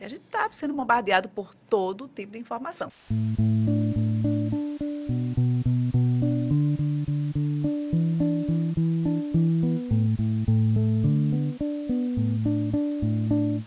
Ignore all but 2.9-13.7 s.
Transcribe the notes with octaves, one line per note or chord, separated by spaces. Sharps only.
A2
A2
D4
A2
D4
D4
D4
B2
B2
B2
B2
D4
D3
D3
D3
D3
D4
E3
D4
E3
E3
D4
E3
B3
A2
A2
A2
A3
D3
B3
D4
B3
A2
D4
D4
A2
D4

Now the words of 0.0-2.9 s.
A gente está sendo bombardeado por todo tipo de informação.